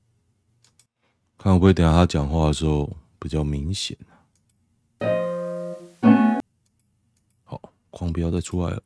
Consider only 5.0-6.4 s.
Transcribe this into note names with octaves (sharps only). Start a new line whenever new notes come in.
F3 D#5
A3 B3 C#4 F#4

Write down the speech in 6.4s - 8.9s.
好，框不要再出来了。